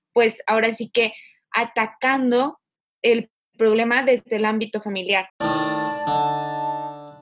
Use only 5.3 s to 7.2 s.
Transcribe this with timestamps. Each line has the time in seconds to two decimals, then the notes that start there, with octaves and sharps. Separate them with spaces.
5.41 A2 D#3 D5 A5
6.07 D3 D#4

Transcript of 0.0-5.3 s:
pues ahora sí que atacando el problema desde el ámbito familiar.